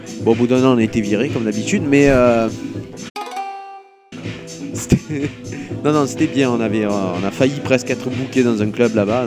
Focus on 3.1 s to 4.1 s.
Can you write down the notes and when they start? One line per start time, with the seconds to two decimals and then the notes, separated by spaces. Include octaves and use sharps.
3.16 G#4
3.21 F4
3.26 B4
3.31 F#5
3.36 G4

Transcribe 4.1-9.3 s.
c'était- non, non, c'était bien. On avait, euh, on a failli presque être bouqué dans un club là-bas.